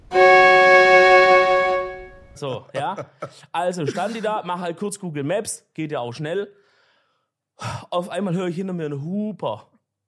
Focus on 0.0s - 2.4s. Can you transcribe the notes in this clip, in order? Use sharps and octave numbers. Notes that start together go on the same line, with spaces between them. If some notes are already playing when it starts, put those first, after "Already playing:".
F#4 C#5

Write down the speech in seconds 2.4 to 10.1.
So, ja. Also stand die da, mach halt kurz Google Maps, geht ja auch schnell. Auf einmal höre ich hinter mir einen Huper.